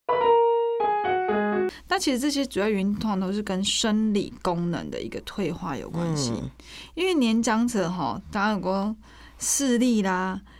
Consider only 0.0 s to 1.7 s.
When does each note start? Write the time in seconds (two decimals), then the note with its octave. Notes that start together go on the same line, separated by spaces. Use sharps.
0.09 B4 B5
0.20 A#4 A#5
0.80 G#4 G#5
1.04 F#4 F#5
1.28 G#3 G#4
1.52 F#4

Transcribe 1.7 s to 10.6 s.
那其实这些主要原因通常都是跟生理功能的一个退化有关系，嗯因为年长者哈，当然有过视力啦。